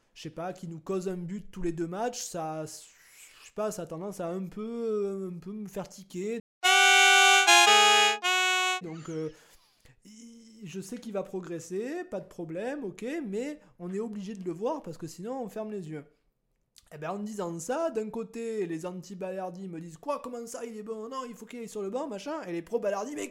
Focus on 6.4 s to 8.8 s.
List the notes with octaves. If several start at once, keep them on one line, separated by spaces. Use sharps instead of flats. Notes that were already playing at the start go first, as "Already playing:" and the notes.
G4 F#5
F4 G#5
A3 G#4
F#4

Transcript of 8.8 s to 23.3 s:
Donc, je sais qu'il va progresser, pas de problème, ok, mais on est obligé de le voir parce que sinon on ferme les yeux. Et ben en disant ça, d'un côté, les anti-Balardi me disent quoi, comment ça, il est bon, non, il faut qu'il aille sur le banc, machin, et les pro-Balardi, mais